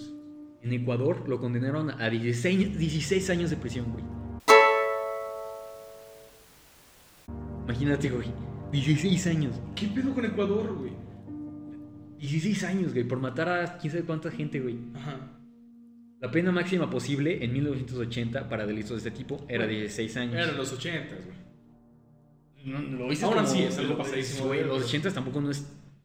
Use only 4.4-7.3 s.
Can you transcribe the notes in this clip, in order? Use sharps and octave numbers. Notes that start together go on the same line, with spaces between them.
A4 C#5 E5 B5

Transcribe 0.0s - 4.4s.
En Ecuador lo condenaron a 16, 16 años de prisión, güey.